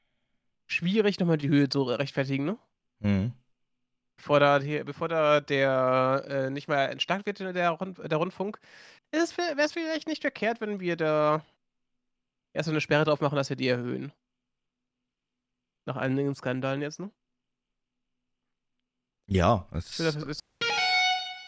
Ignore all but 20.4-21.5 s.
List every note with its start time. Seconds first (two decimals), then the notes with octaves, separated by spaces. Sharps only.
20.62 A#4
20.70 G#5
20.78 F#5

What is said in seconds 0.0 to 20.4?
schwierig, nochmal die Höhe zu rechtfertigen, ne? Mhm. Bevor da, hier, bevor da der äh, nicht mehr entstarkt wird, der, Rund, der Rundfunk, wäre es vielleicht nicht verkehrt, wenn wir da erst eine Sperre drauf machen, dass wir die erhöhen. Nach einigen Skandalen jetzt, ne? Ja, es